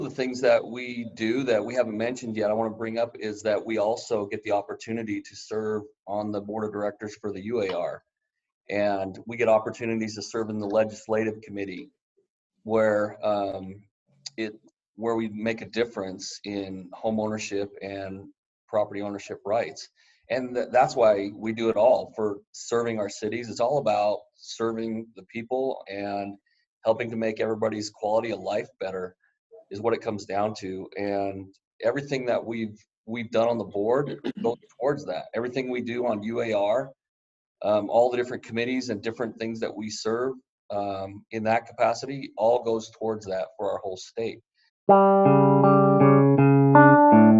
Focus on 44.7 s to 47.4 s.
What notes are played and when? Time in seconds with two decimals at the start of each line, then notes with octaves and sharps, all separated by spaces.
44.89 G3
45.25 C#3
45.64 G3
46.01 C#3
46.38 C#3
46.75 D4
47.12 A2